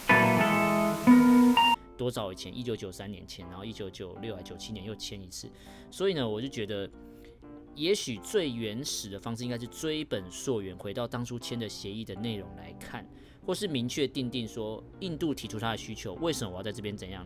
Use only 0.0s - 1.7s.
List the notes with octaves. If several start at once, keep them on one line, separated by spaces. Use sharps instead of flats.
A#2 F#3 A#3 E4 A4 B4
E3 G#3 A4
B3 A#4
A#5